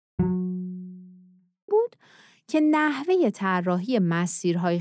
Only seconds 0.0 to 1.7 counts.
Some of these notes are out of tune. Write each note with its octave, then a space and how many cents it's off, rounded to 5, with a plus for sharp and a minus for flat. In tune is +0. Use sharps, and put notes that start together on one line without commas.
F#3 -25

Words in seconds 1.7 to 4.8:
بود که نحوه طراحی مسیرهای